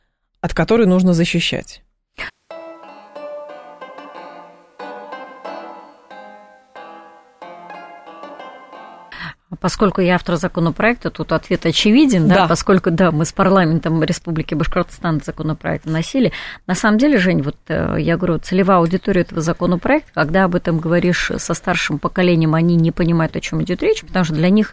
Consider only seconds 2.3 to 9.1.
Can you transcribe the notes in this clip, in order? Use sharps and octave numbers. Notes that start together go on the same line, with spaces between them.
E4 E5
G#3
D4
D4 D5
F3 B3 D4
C4 C5
D4 D5
F3 B3 D4
G#3 B3 D4 B4
C4 C5
G#3 B3 D4 E4 E5
G#3 C4
E3 G#3 C4
F3 A3
G#5
F4 F5
E3 G#3
D4 D5
C4 C5
F3 A3 C4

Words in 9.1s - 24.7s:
Поскольку я автор законопроекта, тут ответ очевиден, да, да поскольку, да, мы с парламентом Республики Башкортостан законопроект носили. На самом деле, Жень, вот э, я говорю, целевая аудитория этого законопроекта, когда об этом говоришь со старшим поколением, они не понимают, о чем идет речь, потому что для них